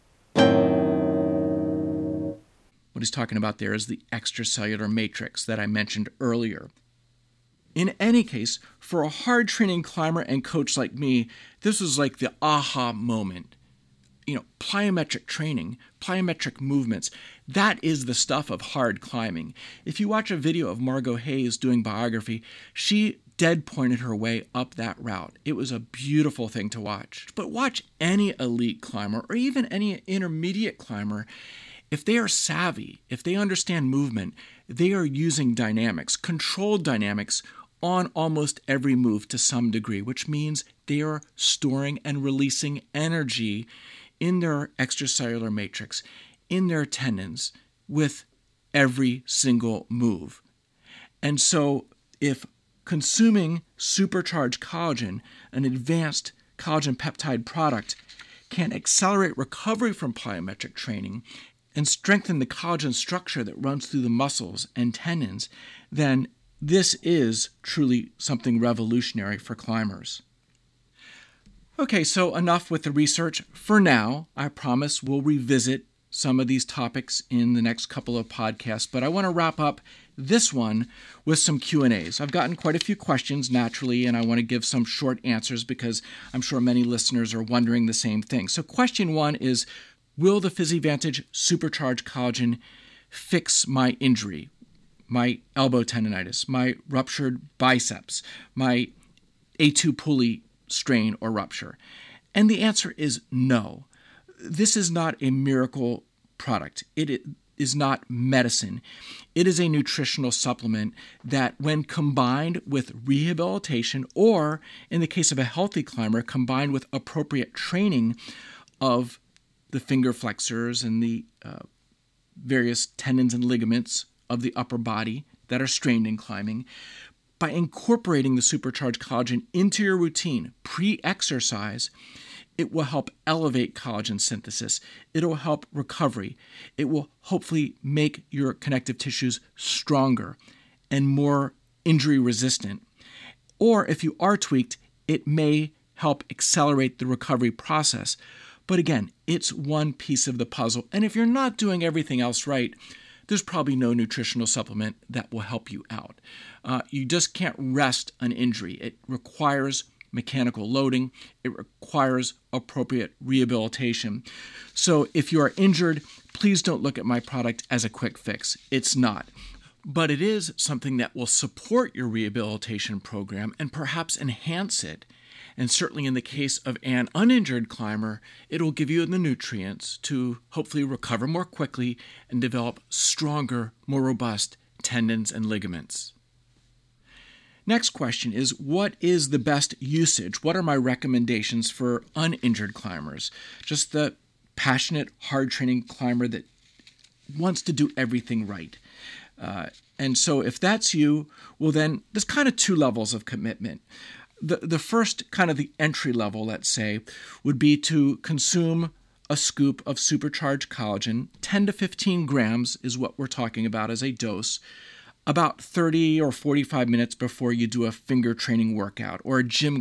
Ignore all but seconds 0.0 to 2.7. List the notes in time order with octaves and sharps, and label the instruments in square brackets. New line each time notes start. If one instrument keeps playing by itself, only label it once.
[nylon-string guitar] F#2 A2 D#3 C4 A#4 G5